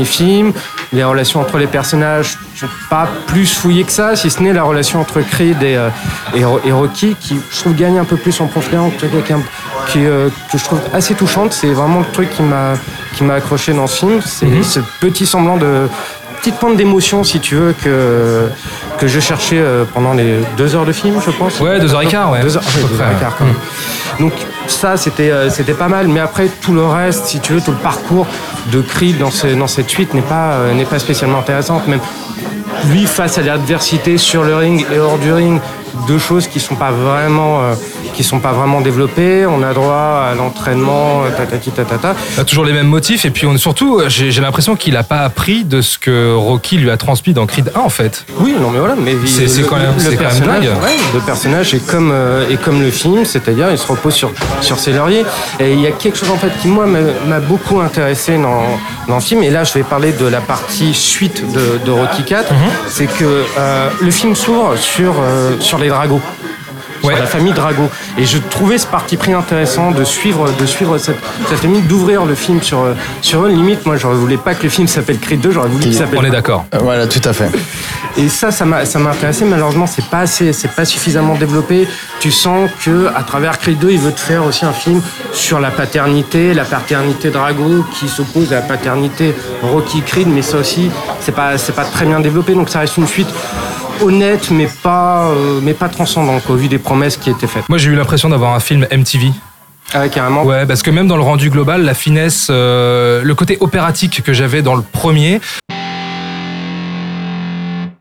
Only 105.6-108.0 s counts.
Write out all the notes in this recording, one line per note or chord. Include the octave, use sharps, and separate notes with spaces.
F2 G4